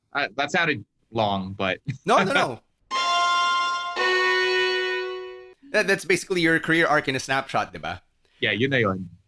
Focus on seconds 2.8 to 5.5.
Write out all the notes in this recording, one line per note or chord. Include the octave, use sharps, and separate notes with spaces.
F5 C6
F#4 B4